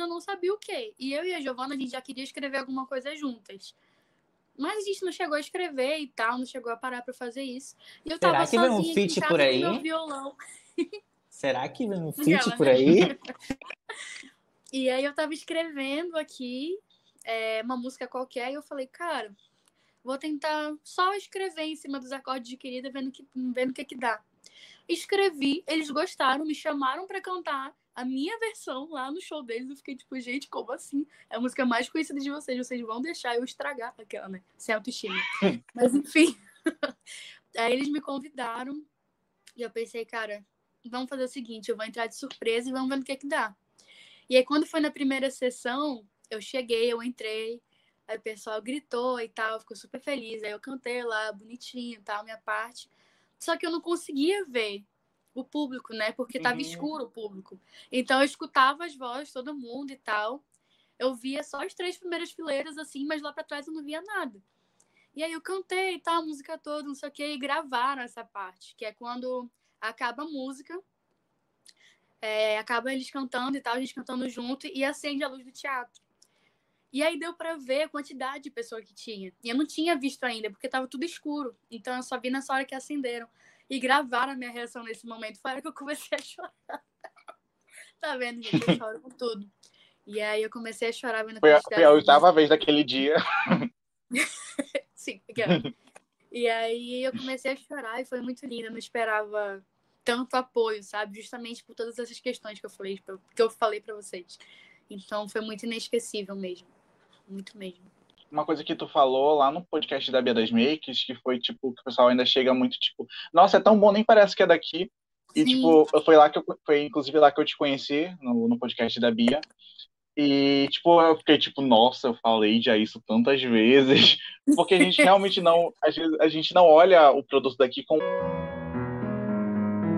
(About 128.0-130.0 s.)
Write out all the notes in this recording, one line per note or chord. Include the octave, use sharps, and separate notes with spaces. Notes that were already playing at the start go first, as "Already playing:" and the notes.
Already playing: F#3 B4 C#5
E2
E2
B2
G#3
G#2
G#2
E3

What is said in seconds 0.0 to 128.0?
eu não sabia o quê. E eu e a Giovana, a gente já queria escrever alguma coisa juntas. Mas a gente não chegou a escrever e tal, não chegou a parar pra fazer isso. E eu Será tava que vem um feat por aí? meu violão. Será que vem um feat por aí? e aí eu tava escrevendo aqui é, uma música qualquer e eu falei, cara, Vou tentar só escrever em cima dos acordes de querida, vendo que vendo o que que dá. Escrevi, eles gostaram, me chamaram para cantar a minha versão lá no show deles. Eu fiquei tipo, gente, como assim? É a música mais conhecida de vocês, vocês vão deixar eu estragar aquela, né? Sem autoestima. Mas enfim. Aí eles me convidaram e eu pensei, cara, vamos fazer o seguinte, eu vou entrar de surpresa e vamos ver o que que dá. E aí quando foi na primeira sessão, eu cheguei, eu entrei, Aí o pessoal gritou e tal, ficou super feliz. Aí eu cantei lá, bonitinho e tal, minha parte. Só que eu não conseguia ver o público, né? Porque tava uhum. escuro o público. Então eu escutava as vozes, todo mundo e tal. Eu via só as três primeiras fileiras, assim, mas lá para trás eu não via nada. E aí eu cantei e tal, a música toda, não sei o que, e gravaram essa parte, que é quando acaba a música, é, acaba eles cantando e tal, a gente cantando junto, e acende a luz do teatro. E aí deu para ver a quantidade de pessoa que tinha. E eu não tinha visto ainda, porque estava tudo escuro. Então eu só vi nessa hora que acenderam. E gravaram a minha reação nesse momento. Foi a hora que eu comecei a chorar. tá vendo, gente? Eu choro com tudo. E aí eu comecei a chorar vendo Foi a, foi a oitava vez daquele dia. Sim, aquela. E aí eu comecei a chorar e foi muito lindo. Eu não esperava tanto apoio, sabe? Justamente por todas essas questões que eu falei, que eu falei para vocês. Então foi muito inesquecível mesmo muito mesmo. Uma coisa que tu falou lá no podcast da Bia das Makes, que foi, tipo, que o pessoal ainda chega muito, tipo, nossa, é tão bom, nem parece que é daqui. E, Sim. tipo, foi lá que eu, foi inclusive lá que eu te conheci, no, no podcast da Bia. E, tipo, eu fiquei tipo, nossa, eu falei já isso tantas vezes. Porque a gente realmente não, a gente não olha o produto daqui como